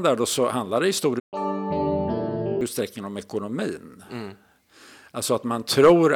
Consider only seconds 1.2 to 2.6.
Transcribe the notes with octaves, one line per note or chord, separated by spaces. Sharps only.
G3 D4 A4 D5
E2 D3 G3 D4
A#2 A3 E4
G3